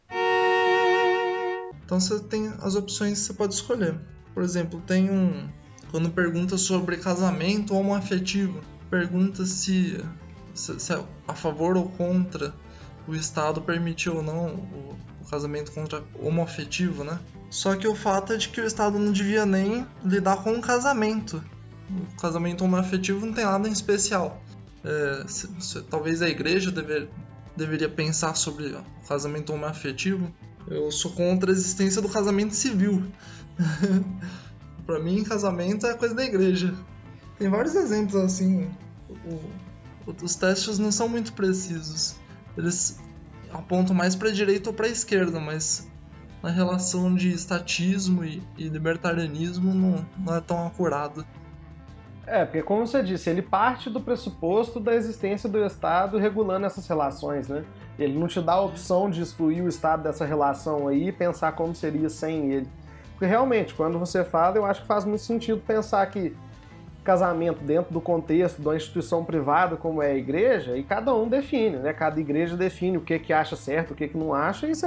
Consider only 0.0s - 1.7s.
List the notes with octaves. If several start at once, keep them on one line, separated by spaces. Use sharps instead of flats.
F#4 A#4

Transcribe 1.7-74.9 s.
Então você tem as opções que você pode escolher. Por exemplo, tem um. Quando pergunta sobre casamento homoafetivo, pergunta se, se, se é a favor ou contra o Estado permitir ou não o, o casamento contra homoafetivo, né? Só que o fato é de que o Estado não devia nem lidar com o casamento. O casamento homoafetivo não tem nada em especial. É, se, se, talvez a igreja dever, deveria pensar sobre o casamento homoafetivo. Eu sou contra a existência do casamento civil. para mim, casamento é coisa da igreja. Tem vários exemplos assim. O, os testes não são muito precisos. Eles apontam mais para direita ou para esquerda, mas na relação de estatismo e, e libertarianismo não, não é tão acurado. É, porque como você disse, ele parte do pressuposto da existência do Estado regulando essas relações, né? Ele não te dá a opção de excluir o Estado dessa relação aí e pensar como seria sem ele. Porque realmente, quando você fala, eu acho que faz muito sentido pensar que casamento dentro do contexto de uma instituição privada como é a igreja, e cada um define, né? Cada igreja define o que, que acha certo, o que, que não acha, e você